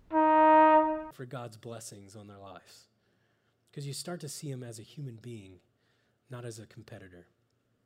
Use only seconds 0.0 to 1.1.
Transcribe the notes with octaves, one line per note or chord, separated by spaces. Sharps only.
D#4